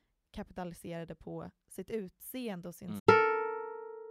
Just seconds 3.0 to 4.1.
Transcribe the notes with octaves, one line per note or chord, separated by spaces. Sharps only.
A4 A#4